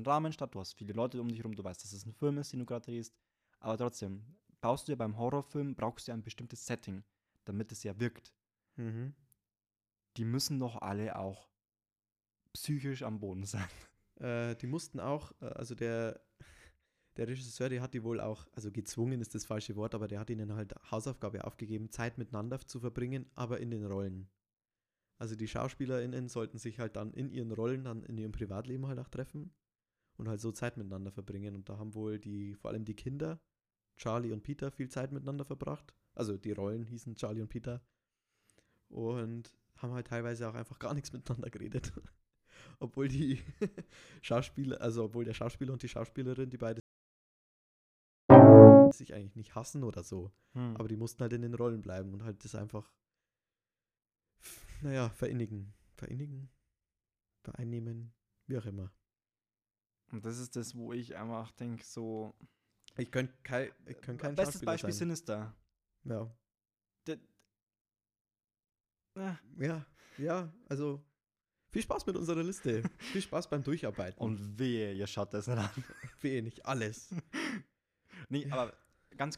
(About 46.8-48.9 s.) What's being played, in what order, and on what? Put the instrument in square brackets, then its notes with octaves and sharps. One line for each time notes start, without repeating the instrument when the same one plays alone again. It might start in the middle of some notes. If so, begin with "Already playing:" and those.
[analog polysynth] A2 [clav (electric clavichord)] C3 D#4 G5 [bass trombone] C#4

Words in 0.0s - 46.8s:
Rahmen statt. Du hast viele Leute um dich herum, du weißt, dass es ein Film ist, den du gerade drehst. Aber trotzdem, baust du ja beim Horrorfilm, brauchst du ja ein bestimmtes Setting, damit es ja wirkt. Mhm. Die müssen doch alle auch psychisch am Boden sein. Äh, die mussten auch, äh, also der, der Regisseur, der hat die wohl auch, also gezwungen ist das falsche Wort, aber der hat ihnen halt Hausaufgabe aufgegeben, Zeit miteinander zu verbringen, aber in den Rollen. Also die SchauspielerInnen sollten sich halt dann in ihren Rollen, dann in ihrem Privatleben halt auch treffen und halt so Zeit miteinander verbringen. Und da haben wohl die, vor allem die Kinder, Charlie und Peter, viel Zeit miteinander verbracht. Also die Rollen hießen Charlie und Peter. Und haben halt teilweise auch einfach gar nichts miteinander geredet. obwohl die Schauspieler, also obwohl der Schauspieler und die Schauspielerin, die beide